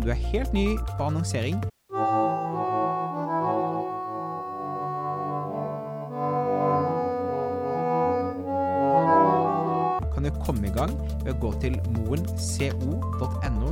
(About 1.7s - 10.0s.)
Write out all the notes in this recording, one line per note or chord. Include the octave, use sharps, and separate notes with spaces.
A2 G4
A2
E3
E3
A2 F#4
A2
E3
E3
E3 D4
E3 E4
A2 F#4
E3 F#4
A2 F#4
A2
A2
E3
G2
G2
D3
D3
D3
G2
D3
G2
D3 A3
D3
D3
D3
D3 B3
G2
G2
D3
F#2
E3
F#2
F#2
C#3
F#2
C#3
E3
E3
F#2
F#2
F#2
F#2 C#4
F#2
C#3
E3
G2 E4
E3 F#4
G2
E3 G4
G2 F#4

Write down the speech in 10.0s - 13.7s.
kan du komme i gang ved å gå til moenco.no